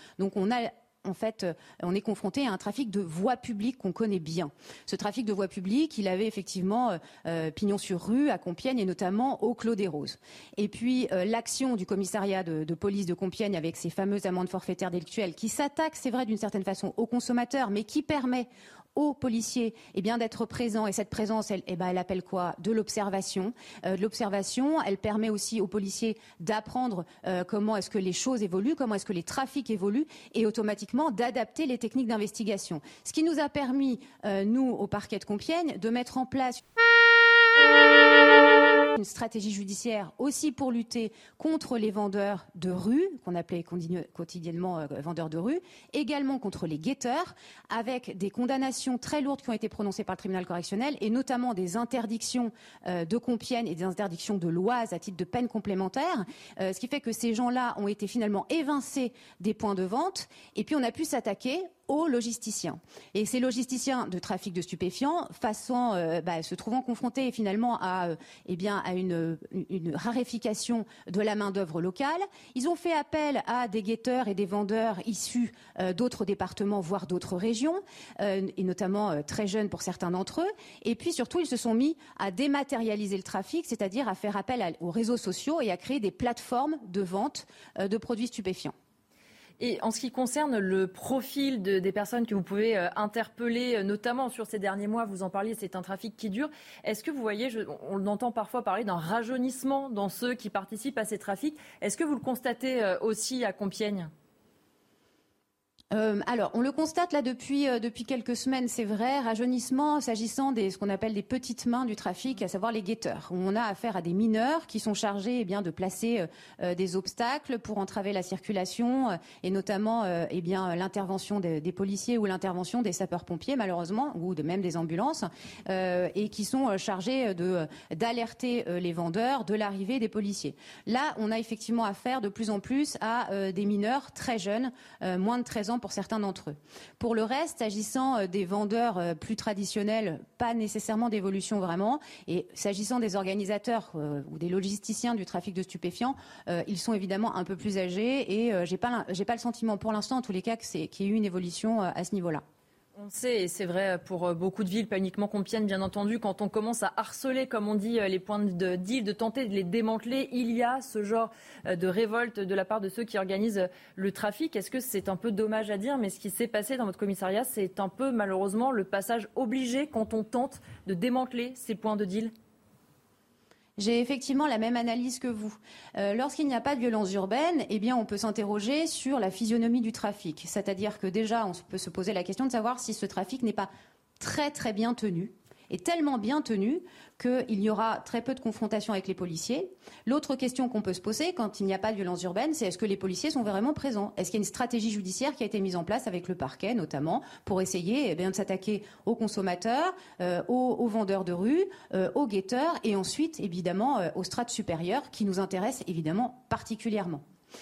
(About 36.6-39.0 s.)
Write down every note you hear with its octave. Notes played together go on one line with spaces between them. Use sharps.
A#4
D4 A4